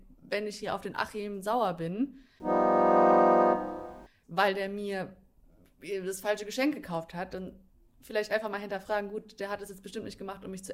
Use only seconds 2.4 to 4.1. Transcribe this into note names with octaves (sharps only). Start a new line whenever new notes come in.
F3 G3 B3 D#4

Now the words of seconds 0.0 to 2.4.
wenn ich hier auf den Achim sauer bin,